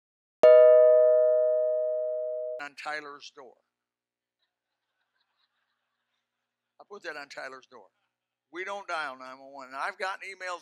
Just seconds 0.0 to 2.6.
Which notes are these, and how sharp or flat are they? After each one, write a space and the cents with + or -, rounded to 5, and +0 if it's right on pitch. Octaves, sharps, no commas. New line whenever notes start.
B4 +0 D#5 +0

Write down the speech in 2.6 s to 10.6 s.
on Tyler's door. I put that on Tyler's door. We don't dial 911. And I've gotten emailed